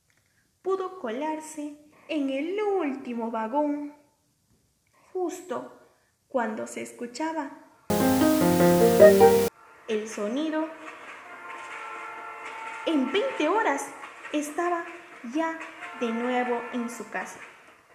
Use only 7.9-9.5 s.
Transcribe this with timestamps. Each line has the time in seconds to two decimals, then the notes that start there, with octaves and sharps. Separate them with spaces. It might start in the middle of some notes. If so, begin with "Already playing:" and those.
Already playing: F3 G#3
8.00 C4
8.21 D#4
8.41 F3
8.60 F3
8.80 A#3
9.00 G3 D#5
9.19 A#4 G5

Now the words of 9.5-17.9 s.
el sonido. En 20 horas estaba ya de nuevo en su casa.